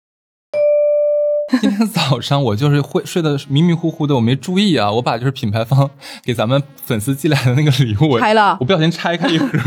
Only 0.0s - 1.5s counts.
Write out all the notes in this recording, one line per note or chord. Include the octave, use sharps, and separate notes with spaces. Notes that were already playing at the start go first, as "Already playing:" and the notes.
D5